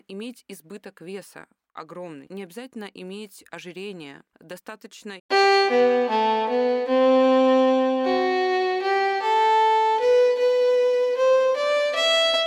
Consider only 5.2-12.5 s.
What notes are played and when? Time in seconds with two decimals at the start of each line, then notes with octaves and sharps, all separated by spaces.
5.30 G4
5.70 B3
6.09 A3
6.49 B3
6.88 C4
8.05 F#4
8.82 G4
9.22 A4
10.00 B4
10.39 B4
11.17 C5
11.57 D5
11.95 E5